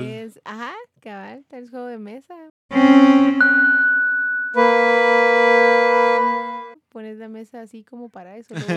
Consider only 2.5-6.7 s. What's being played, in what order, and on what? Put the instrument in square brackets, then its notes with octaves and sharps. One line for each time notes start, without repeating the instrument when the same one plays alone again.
[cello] C4 C#4
[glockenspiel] F#6
[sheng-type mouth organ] A#3 B4